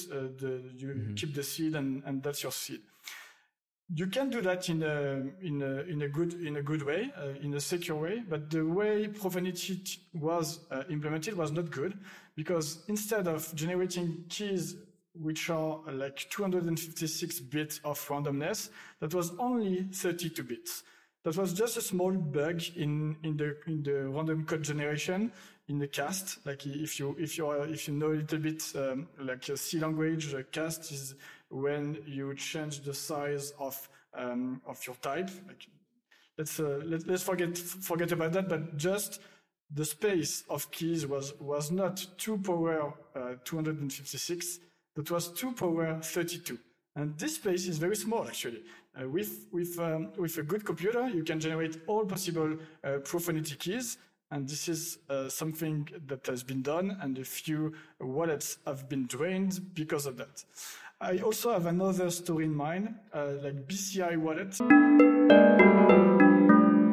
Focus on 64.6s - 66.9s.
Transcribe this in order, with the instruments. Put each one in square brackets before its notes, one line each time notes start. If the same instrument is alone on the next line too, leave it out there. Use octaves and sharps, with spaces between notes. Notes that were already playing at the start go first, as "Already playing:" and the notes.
Already playing: [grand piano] A3 B3
[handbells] D4
B4
[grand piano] G#3 A#3 [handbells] D5
[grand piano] G3 A3 [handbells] F#4
[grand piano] G#3
[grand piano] F3 G3 [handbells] B4
[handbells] D4
A3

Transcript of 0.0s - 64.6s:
Uh, the, you mm-hmm. keep the seed and, and that's your seed. You can do that in a in a in a good in a good way, uh, in a secure way. But the way Profanity was uh, implemented was not good because instead of generating keys which are like 256 bits of randomness. That was only 32 bits. That was just a small bug in, in the in the random code generation in the cast. Like if you if you are if you know a little bit um, like a C language, a cast is when you change the size of um, of your type. Like let's uh, let, let's forget forget about that. But just the space of keys was was not two power uh, 256 that was 2 power 32. And this space is very small, actually. Uh, with, with, um, with a good computer, you can generate all possible uh, Profanity keys. And this is uh, something that has been done, and a few wallets have been drained because of that. I also have another story in mind, uh, like BCI wallet.